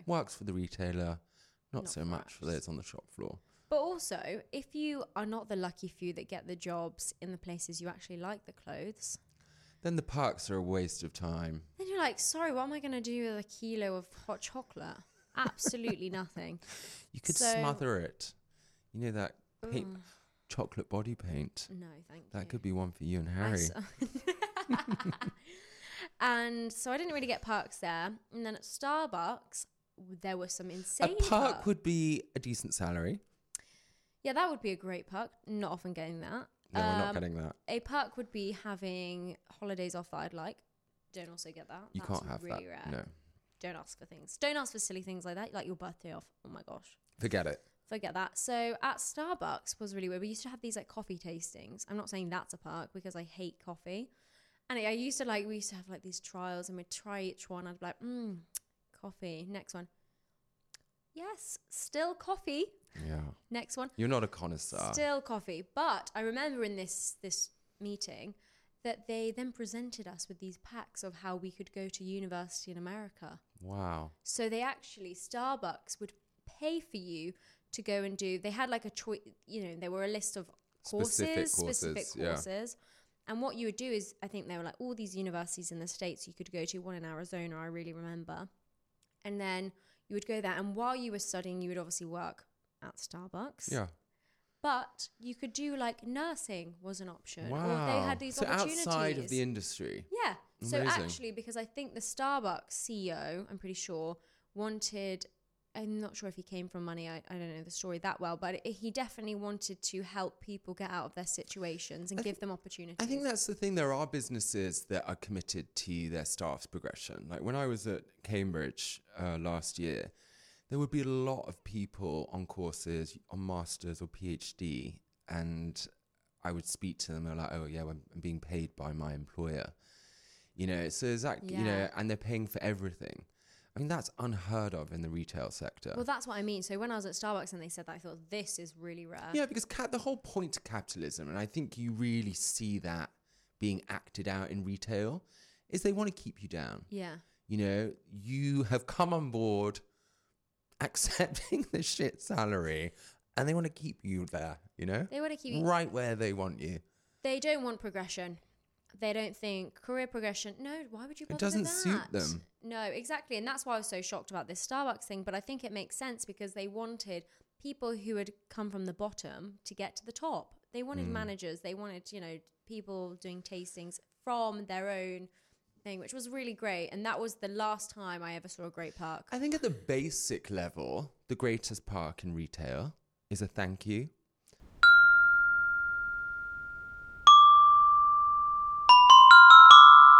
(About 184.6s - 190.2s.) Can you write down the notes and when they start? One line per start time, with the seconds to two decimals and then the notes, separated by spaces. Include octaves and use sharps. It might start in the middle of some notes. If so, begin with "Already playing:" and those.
184.83 F6
187.27 D6
188.89 B5
189.10 C6
189.31 F6
189.50 E6
189.71 D6